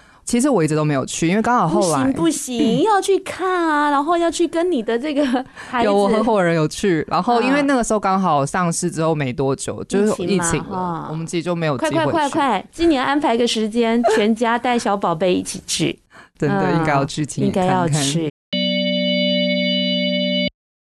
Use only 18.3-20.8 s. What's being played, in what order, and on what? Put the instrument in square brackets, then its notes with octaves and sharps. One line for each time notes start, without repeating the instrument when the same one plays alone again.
[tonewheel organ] F#3 B3 D5